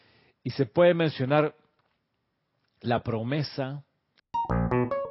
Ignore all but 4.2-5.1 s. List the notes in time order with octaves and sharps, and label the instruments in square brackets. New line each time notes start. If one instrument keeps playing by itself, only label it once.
[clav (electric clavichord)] A#5
A#1
B2
C#5